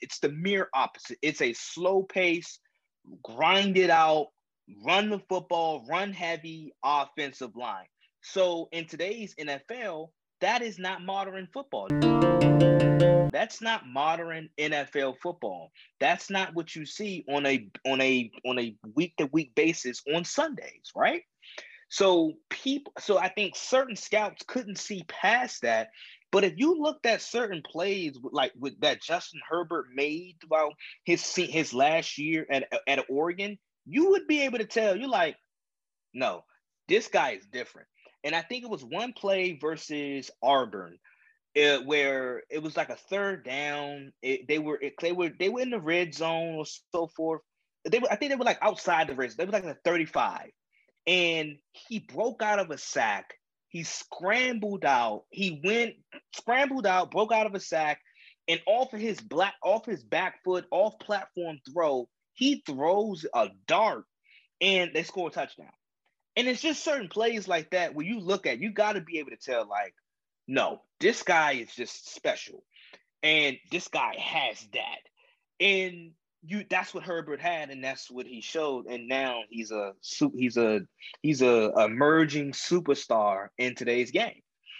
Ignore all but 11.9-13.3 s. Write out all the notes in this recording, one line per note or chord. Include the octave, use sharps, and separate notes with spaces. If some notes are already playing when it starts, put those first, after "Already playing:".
Already playing: D3 D4
A#3 E4
F3
D3
F3
D3
F3